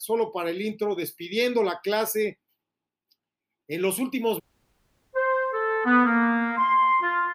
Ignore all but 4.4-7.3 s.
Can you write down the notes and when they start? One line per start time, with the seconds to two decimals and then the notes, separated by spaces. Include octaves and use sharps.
5.15 C5
5.53 A4
5.85 B3
6.06 A#3
6.58 C6
7.01 F4